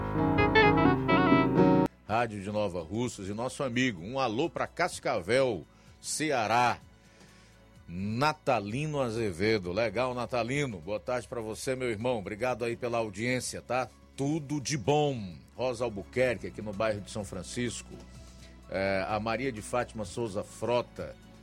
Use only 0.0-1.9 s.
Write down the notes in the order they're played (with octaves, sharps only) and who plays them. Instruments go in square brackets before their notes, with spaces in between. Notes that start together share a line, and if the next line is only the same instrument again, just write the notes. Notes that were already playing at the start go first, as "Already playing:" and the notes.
Already playing: [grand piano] G#1
F#2 D#3
[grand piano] G#1 [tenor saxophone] G#4
[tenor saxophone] A4
[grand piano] F#2 D#3 [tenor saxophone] G#4
[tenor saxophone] E4
[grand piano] C3 [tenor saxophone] F#4
[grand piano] D#3 F#3 C#4 [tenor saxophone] E4
[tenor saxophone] F#4
E4
[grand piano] C3
D#3 F#3 C#4